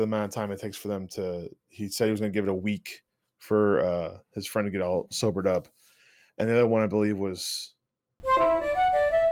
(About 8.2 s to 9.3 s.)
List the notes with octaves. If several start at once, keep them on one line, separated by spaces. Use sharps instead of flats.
C5
E4
D5
F#5
D5
E5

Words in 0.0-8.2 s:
amount of time it takes for them to he said he was going to give it a week for uh his friend to get all sobered up and the other one i believe was